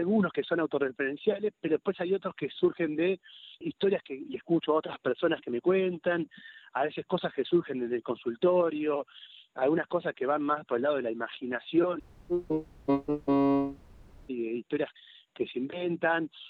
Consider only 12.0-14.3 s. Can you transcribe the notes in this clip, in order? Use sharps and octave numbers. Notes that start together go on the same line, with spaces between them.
F3
D#3
C#3
D3
C#3